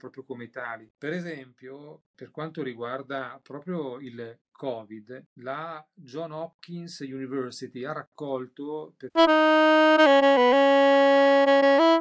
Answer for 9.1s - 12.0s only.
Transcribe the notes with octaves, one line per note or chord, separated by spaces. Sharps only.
E4
D#4
D#4
C#4
C#4
B3
C#4
C#4
C#4
E4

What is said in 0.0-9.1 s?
proprio come tali. Per esempio, per quanto riguarda proprio il Covid, la John Hopkins University ha raccolto per